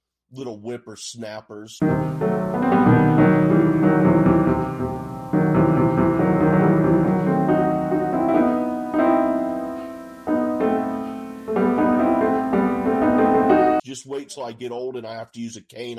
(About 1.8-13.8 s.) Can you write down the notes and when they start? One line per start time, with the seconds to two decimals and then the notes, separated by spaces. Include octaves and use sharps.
1.82 D#3
1.89 C3
2.21 F#3 A3
2.54 B3
2.62 C4
2.72 G3 B3
2.86 B2 D#3
3.18 D#3 F#3
3.50 E3 G3
3.83 D#3 F#3
4.00 F#3
4.04 C3 E3
4.26 C3 E3
4.47 C3
4.80 C3
5.33 D#3 F#3
5.54 C3 E3
5.76 C3 E3
5.97 C3 E3
6.19 D#3 F#3
6.40 D#3 F#3
6.53 F#3
6.62 E3 G3
6.84 C3 E3
7.05 D#3 F#3
7.26 A3 C4
7.48 D#4 F#4
7.91 D#4 F#4
8.13 C4 E4
8.29 E4
8.34 B3 D#4
8.94 D#4
8.99 C4 E4
10.27 B3 D#4
10.60 A3 C4
11.48 A3
11.56 G3 B3
11.78 B3 D#4
11.99 C4 E4
12.21 A3 C4
12.53 G3 B3
12.85 A3 C4
13.02 B3 D#4
13.18 A3 C4
13.34 A3 C4
13.49 D#4 F#4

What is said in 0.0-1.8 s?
Little whippersnappers.